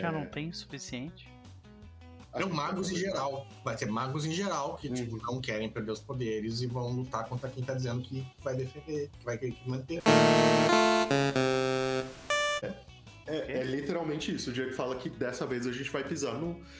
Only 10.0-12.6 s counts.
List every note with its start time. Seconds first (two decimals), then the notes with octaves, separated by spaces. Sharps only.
10.06 A#2 D#3 A3
10.69 A3 F4
11.11 C#3
11.36 C3
12.30 D5